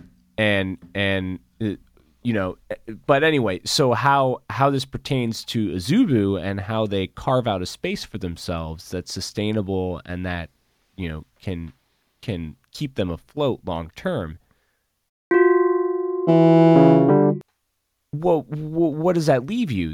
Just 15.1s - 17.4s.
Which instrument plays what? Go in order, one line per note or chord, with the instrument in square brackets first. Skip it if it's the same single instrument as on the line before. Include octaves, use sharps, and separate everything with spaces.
[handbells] F4 F#4
[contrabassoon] E3
[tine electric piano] C#3
D3 G3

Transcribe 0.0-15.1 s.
and and you know, but anyway, so how how this pertains to Azubu and how they carve out a space for themselves that's sustainable and that, you know, can can keep them afloat long term.